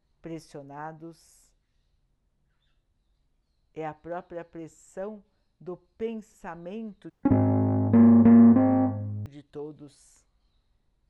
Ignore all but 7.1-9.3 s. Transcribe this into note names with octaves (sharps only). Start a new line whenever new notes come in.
C#4
G#2 C4
A#3
A#3
C4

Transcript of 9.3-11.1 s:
de todos.